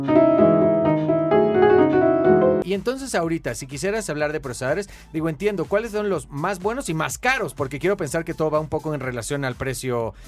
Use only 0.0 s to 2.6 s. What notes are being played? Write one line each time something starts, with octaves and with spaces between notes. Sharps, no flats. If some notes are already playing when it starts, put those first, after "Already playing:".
Already playing: C#3
D#4
E4
E3 G#3 E4
E4
D#3 D#4
E4
F#3 A3 G#4
F#4
G#4
F#4
C#3 D#4
F#4
E4
E3 G#3 F#4
C5